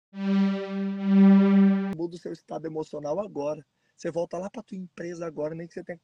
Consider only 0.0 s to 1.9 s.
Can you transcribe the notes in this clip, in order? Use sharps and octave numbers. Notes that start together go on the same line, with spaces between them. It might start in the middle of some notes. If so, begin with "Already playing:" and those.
G3
G3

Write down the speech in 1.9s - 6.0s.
muda o seu estado emocional agora. Você volta lá para tua empresa agora, nem que você tenha que